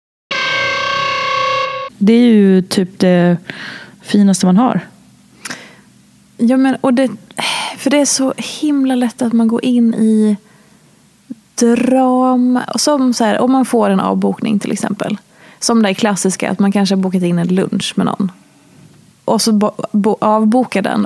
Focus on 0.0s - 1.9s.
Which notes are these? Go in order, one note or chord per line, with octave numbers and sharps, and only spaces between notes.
C5 C#5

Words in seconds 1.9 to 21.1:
Det är ju typ det finaste man har. Ja, men, och det, för det är så himla lätt att man går in i drama. Som så här, om man får en avbokning till exempel. Som det klassiska, att man kanske har bokat in en lunch med någon. Och så avbokar den.